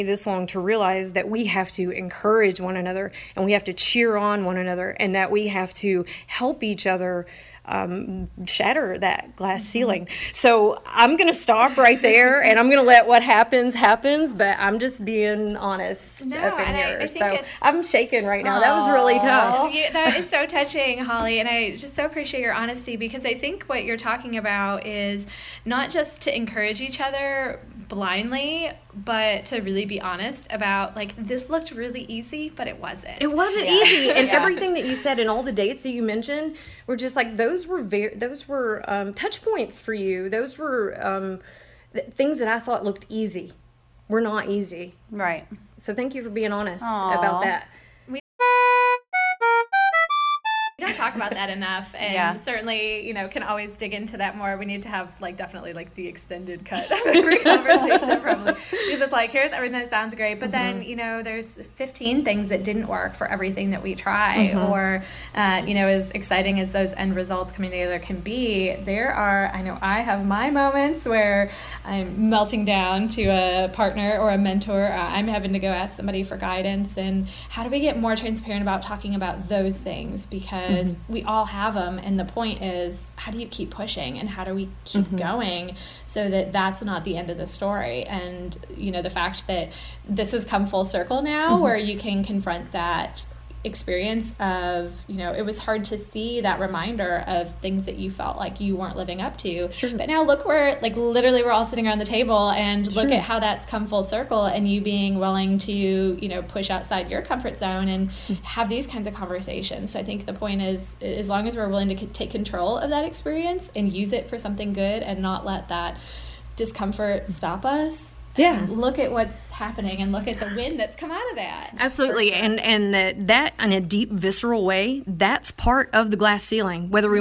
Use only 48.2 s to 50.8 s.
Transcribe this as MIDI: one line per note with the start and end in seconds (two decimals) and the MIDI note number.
48.40 48.94 71
49.14 49.32 78
49.42 49.61 70
49.73 49.89 79
49.93 50.04 76
50.10 50.35 86
50.45 50.67 81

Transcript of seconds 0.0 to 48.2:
this long to realize that we have to encourage one another and we have to cheer on one another and that we have to help each other um, shatter that glass mm-hmm. ceiling. So I'm going to stop right there and I'm going to let what happens happens, but I'm just being honest no, up in here. I, I so I'm shaking right now. Aww. That was really tough. You, that is so touching, Holly, and I just so appreciate your honesty because I think what you're talking about is not just to encourage each other blindly, but to really be honest about like this looked really easy, but it wasn't. It wasn't yeah. easy, and yeah. everything that you said and all the dates that you mentioned were just like those were very those were um, touch points for you. Those were um, th- things that I thought looked easy were not easy. Right. So thank you for being honest Aww. about that we